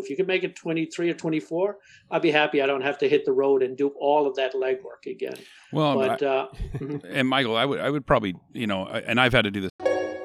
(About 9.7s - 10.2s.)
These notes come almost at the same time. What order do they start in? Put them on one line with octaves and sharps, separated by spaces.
F#4 D#4 C#5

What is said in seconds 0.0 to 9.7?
If you can make it 23 or 24, I'd be happy. I don't have to hit the road and do all of that legwork again. Well, But I- uh, and Michael, I would I would probably you know, and I've had to do the